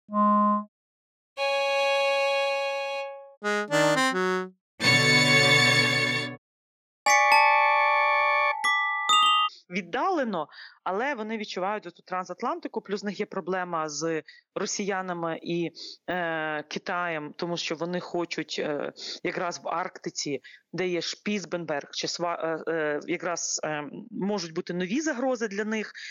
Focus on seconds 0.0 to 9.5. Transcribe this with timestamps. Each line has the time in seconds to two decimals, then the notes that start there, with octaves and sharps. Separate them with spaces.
0.11 G#3
1.38 C#5 G#5
3.43 G#3
3.71 D#3 D4
3.96 C4
4.13 F#3
4.82 B2 D3 C#5 A6 C#7
7.06 D5 G#5 C#6 B6 C#7
7.32 A5
8.64 D6 B6
9.09 D#6 F7
9.23 F7 G7